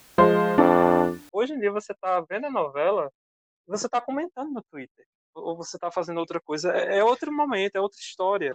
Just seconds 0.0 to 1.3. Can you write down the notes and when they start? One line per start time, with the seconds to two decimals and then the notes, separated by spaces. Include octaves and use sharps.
0.18 F3 G#3 C5
0.58 F2 D4